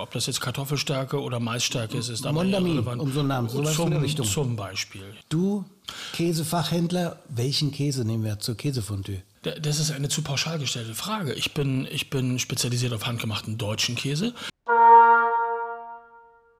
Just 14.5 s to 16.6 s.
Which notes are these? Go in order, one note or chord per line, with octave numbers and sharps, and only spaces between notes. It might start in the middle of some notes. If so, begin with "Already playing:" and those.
A#3 A#4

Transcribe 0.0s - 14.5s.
Ob das jetzt Kartoffelstärke oder Maisstärke ist, ist aber Mondamin, um so einen Namen, so zum, Richtung. zum Beispiel. Du, Käsefachhändler, welchen Käse nehmen wir zur Käsefondue? Das ist eine zu pauschal gestellte Frage. Ich bin, ich bin spezialisiert auf handgemachten deutschen Käse.